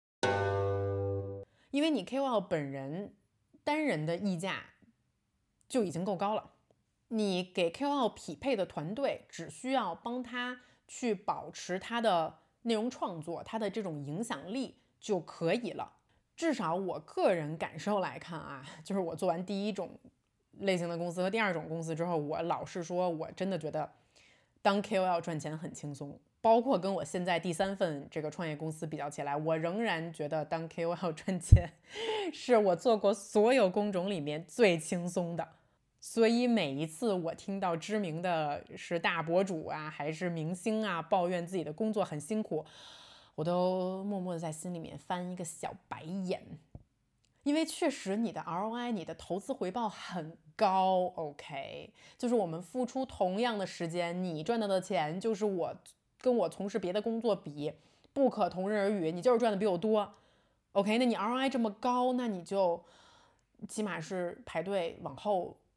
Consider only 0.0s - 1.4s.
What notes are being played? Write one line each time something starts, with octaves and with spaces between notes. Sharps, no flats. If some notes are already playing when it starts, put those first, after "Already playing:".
G2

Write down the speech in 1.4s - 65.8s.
因为你 KOL 本人。单人的溢价就已经够高了，你给 KOL 匹配的团队只需要帮他去保持他的内容创作，他的这种影响力就可以了。至少我个人感受来看啊，就是我做完第一种类型的公司和第二种公司之后，我老是说，我真的觉得 当 KOL 赚钱很轻松。包括跟我现在第三份这个创业公司比较起来，我仍然觉得当 KOL 赚钱 是我做过所有工种里面最轻松的。所以每一次我听到知名的是大博主啊，还是明星啊，抱怨自己的工作很辛苦，我都默默的在心里面翻一个小白眼，因为确实你的 ROI，你的投资回报很高。OK，就是我们付出同样的时间，你赚到的钱就是我。跟我从事别的工作比，不可同日而语。你就是赚的比我多，OK？那你 ROI 这么高，那你就 起码是排队往后